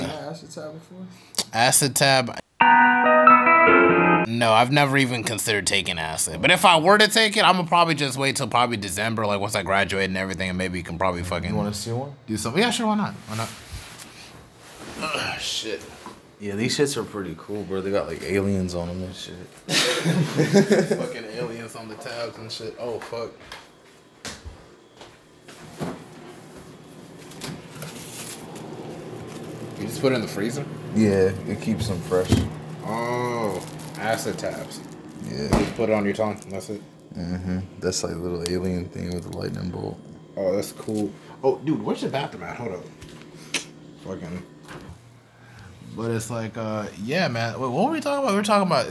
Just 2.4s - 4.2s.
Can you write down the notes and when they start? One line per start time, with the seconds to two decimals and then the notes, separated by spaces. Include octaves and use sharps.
2.61 B3 G5 A#5
3.06 D#5
3.27 B3 E6
3.46 E4
3.67 C4 C#4 F4 A4 A#4
3.89 F3 D#4 G#4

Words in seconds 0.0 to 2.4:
acid tab before? Acid tab?